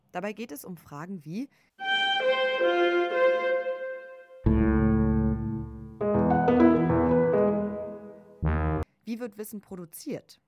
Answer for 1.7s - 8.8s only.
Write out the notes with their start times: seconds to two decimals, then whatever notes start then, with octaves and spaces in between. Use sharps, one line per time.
1.84 G5
2.23 C5
2.61 F4
3.14 C5
4.46 C#2 A2
6.01 G#3
6.14 E2
6.30 F#5
6.48 B3
6.60 E4
6.75 E3
6.89 E2
7.11 B4
7.33 G#3
8.43 D#2